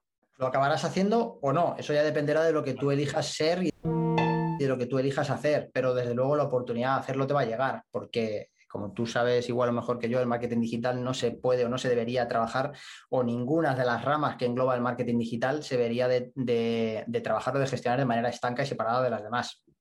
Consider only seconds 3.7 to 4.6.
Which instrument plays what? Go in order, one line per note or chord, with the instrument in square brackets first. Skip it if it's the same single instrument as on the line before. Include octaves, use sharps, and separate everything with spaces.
[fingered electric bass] E3 [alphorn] A#3
[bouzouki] A5